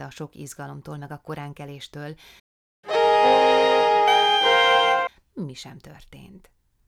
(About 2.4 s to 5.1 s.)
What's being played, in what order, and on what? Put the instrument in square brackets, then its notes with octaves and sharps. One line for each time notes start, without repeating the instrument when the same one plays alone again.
[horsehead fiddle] G#4 G#5 [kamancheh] A#4 D#5
[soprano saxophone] C4
G5
[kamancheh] A#4 [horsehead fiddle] C5 F5